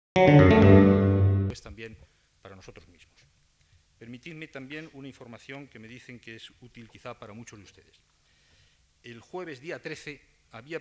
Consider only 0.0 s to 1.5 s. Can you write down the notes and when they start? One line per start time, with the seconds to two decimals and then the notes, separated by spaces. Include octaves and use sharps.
0.16 F#3
0.28 D3
0.39 F#2
0.51 A3
0.62 G2